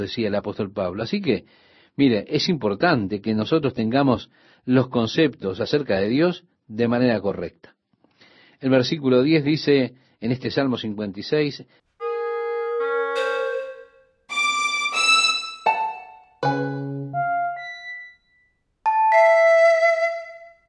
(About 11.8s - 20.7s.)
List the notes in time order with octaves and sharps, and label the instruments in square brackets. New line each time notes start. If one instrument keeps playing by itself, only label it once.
[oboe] G#4 [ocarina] A#4
[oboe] C#4
[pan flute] C5
[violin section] D6
E6
[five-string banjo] F#5 A5
[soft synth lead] C#3 [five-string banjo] B4 G#5
[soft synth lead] F5
B6
[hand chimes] A5
[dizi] E5 [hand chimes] B6 C7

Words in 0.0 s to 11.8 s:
decía el apóstol Pablo. Así que, mire, es importante que nosotros tengamos los conceptos acerca de Dios de manera correcta. El versículo 10 dice en este Salmo 56,